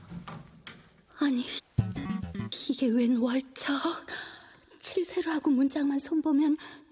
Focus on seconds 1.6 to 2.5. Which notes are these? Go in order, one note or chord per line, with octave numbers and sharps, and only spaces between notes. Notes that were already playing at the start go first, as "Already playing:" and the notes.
G#2 F#3
D1 B1 B2 C#4
F#3 G#3 A#3
E2
A2 G3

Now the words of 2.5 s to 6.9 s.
이게 웬 월척? 칠세로 하고 문짝만 손보면